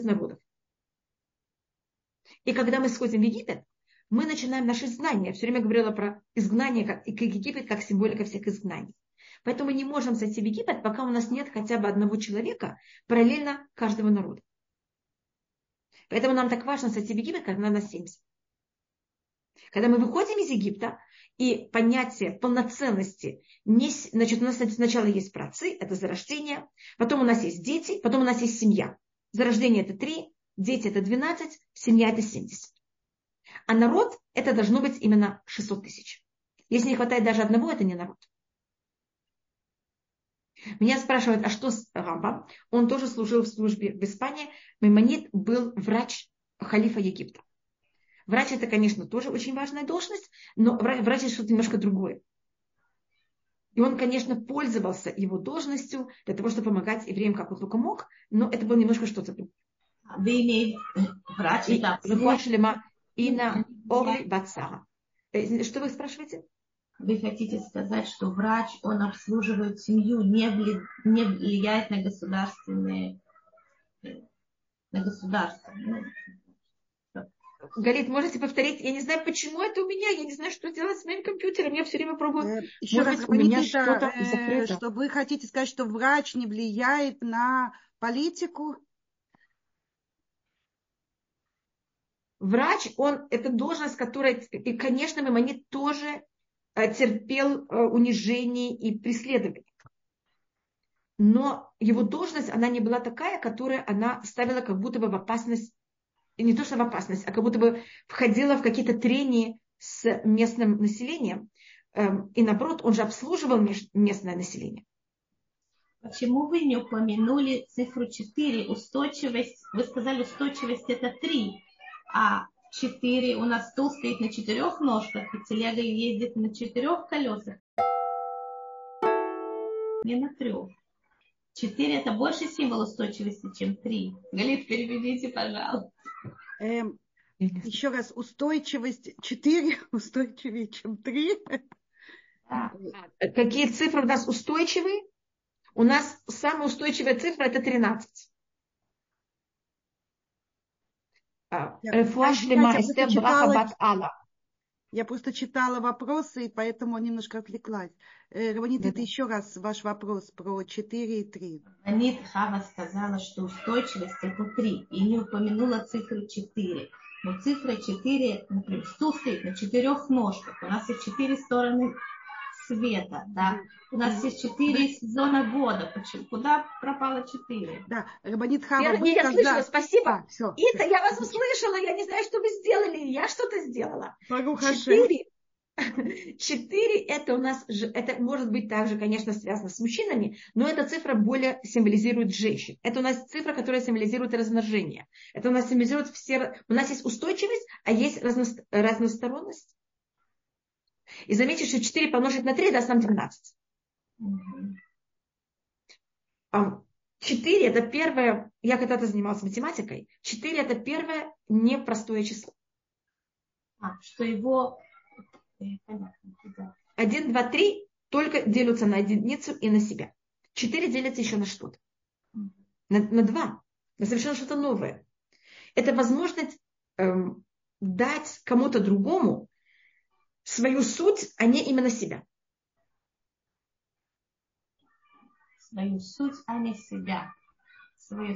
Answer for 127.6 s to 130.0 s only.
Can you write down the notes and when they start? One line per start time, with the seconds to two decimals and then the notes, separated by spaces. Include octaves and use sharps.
127.78 B4 F5 G5 E6
129.02 E4 F#4 A4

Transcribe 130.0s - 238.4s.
не на трех. 4 это больше символ устойчивости, чем 3. Галит, переведите, пожалуйста. Эм, еще раз, устойчивость 4 устойчивее, чем 3. А, какие цифры у нас устойчивые? У нас самая устойчивая цифра это 13. Рефуаш лима эстер браха ала. Я просто читала вопросы, и поэтому немножко отвлеклась. Э, Раванит, это еще раз ваш вопрос про 4 и 3. Раванит Хава сказала, что устойчивость это 3, и не упомянула цифру 4. Но цифра 4, например, стул стоит на четырех ножках. У нас есть четыре стороны света, да. У нас есть четыре сезона года. Почему? Куда пропало четыре? Да, Рабанит Хава, я, я когда... слышала, спасибо. А, все. Ита, я вас услышала, я не знаю, что вы сделали, я что-то сделала. Четыре Четыре это у нас, это может быть также, конечно, связано с мужчинами, но эта цифра более символизирует женщин. Это у нас цифра, которая символизирует размножение. Это у нас символизирует все... У нас есть устойчивость, а есть разносторонность. И заметьте, что 4 помножить на 3 даст нам 12. 4 это первое, я когда-то занималась математикой, 4 это первое непростое число. А, что его один, два, три только делятся на единицу и на себя. Четыре делятся еще на что-то. На, на два. На совершенно что-то новое. Это возможность эм, дать кому-то другому свою суть, а не именно себя. Свою суть, а не себя. Свою